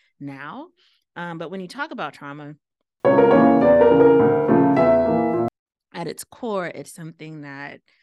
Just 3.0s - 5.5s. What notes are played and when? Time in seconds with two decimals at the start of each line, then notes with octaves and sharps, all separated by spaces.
3.05 C#2 C#5
3.18 A#4
3.31 C#3 E3 A#3 C#5
3.61 E2 D5
3.81 A#4
3.90 C#3 E3
4.00 A#4
4.19 D2
4.48 C#3 F3 A3
4.76 E2 E5
5.05 E3 A#3
5.33 A#2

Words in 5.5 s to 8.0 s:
at its core, it's something that